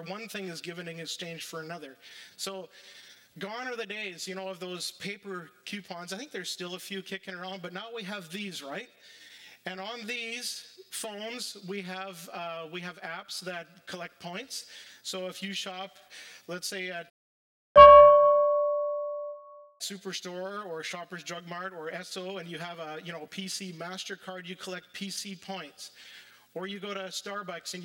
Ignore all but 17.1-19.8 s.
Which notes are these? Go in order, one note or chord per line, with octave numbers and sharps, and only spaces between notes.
D5 C#6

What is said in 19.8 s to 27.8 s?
Superstore or Shoppers Drug Mart or Esso, and you have a you know PC Mastercard, you collect PC points. Or you go to Starbucks and